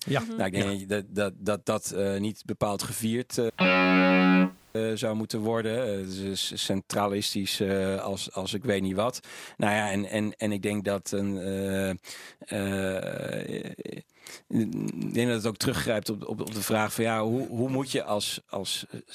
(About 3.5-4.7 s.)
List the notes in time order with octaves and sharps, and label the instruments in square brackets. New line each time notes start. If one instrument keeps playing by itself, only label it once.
[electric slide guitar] F#3 C#4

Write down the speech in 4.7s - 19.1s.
zou moeten worden. dus centralistisch als, als ik weet niet wat. Nou ja, en, en, en ik denk dat een ik denk dat het ook teruggrijpt op, op, op de vraag van ja, hoe, hoe moet je als, als